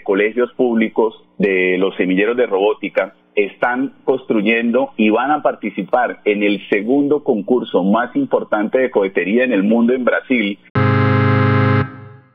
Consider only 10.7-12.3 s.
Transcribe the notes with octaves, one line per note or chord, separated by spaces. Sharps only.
G#2 C3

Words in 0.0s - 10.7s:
colegios públicos, de los semilleros de robótica, están construyendo y van a participar en el segundo concurso más importante de cohetería en el mundo en Brasil